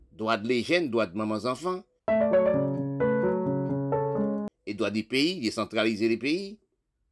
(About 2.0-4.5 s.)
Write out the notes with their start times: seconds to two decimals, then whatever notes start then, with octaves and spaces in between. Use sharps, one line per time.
2.08 A3 E5
2.21 D5
2.31 F#3 C#5
2.46 D5
2.54 C#3
2.77 C#3
3.00 A3 B4
3.23 F#3
3.46 C#3
3.69 C#3
3.92 C#4 A4
4.15 G#3